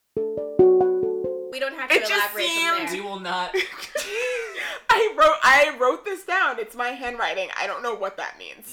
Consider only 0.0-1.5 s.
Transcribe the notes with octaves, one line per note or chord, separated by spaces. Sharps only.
A4
D5
F#4
F#5
A4
C5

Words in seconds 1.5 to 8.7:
We don't have to It just elaborate seemed- from We will not. I wrote, I wrote this down. It's my handwriting. I don't know what that means.